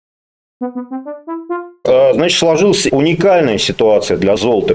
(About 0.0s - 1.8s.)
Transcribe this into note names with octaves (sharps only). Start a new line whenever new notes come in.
B3
B3
C4
D4
E4
F4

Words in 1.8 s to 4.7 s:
А, значит, сложилась уникальная ситуация для золота.